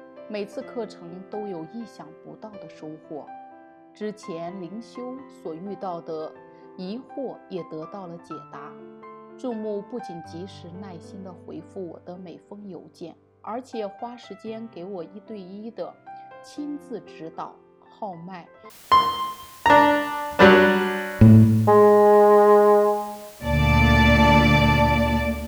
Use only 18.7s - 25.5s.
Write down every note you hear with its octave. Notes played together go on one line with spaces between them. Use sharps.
C6
D4 A#5
F#3 G3 D4
A2
G#3
D2 A#2 D5 A5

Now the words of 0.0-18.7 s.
每次课程都有意想不到的收获。之前灵修所遇到的疑惑也得到了解答。注目不仅及时耐心地回复我的每封邮件，而且花时间给我一对一的亲自指导号脉，